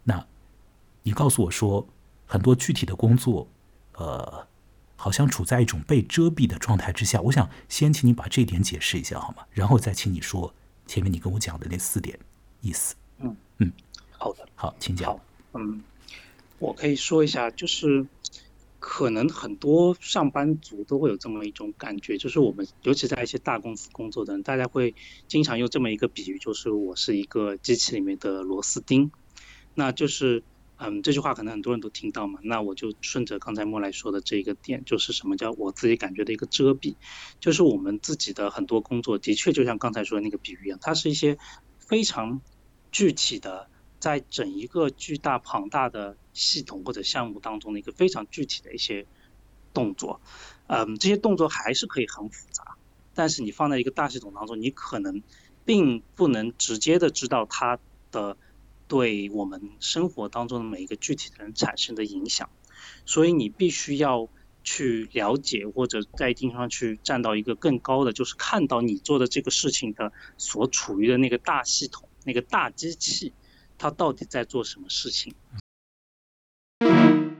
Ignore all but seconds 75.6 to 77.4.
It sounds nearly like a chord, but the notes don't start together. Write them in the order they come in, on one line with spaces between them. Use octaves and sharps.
A#3 E4 F#3 D#3 D#4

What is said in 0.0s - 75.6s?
那，你告诉我说很多具体的工作，呃，好像处在一种被遮蔽的状态之下。我想先请你把这一点解释一下好吗？然后再请你说前面你跟我讲的那四点意思。嗯嗯，好的，好，请讲。嗯，我可以说一下，就是。可能很多上班族都会有这么一种感觉，就是我们尤其在一些大公司工作的人，大家会经常用这么一个比喻，就是我是一个机器里面的螺丝钉。那就是，嗯，这句话可能很多人都听到嘛。那我就顺着刚才莫来说的这一个点，就是什么叫我自己感觉的一个遮蔽，就是我们自己的很多工作的确就像刚才说的那个比喻一样，它是一些非常具体的。在整一个巨大庞大的系统或者项目当中的一个非常具体的一些动作，嗯，这些动作还是可以很复杂，但是你放在一个大系统当中，你可能并不能直接的知道它的对我们生活当中的每一个具体的人产生的影响，所以你必须要去了解或者在一定上去站到一个更高的，就是看到你做的这个事情的所处于的那个大系统那个大机器。他到底在做什么事情？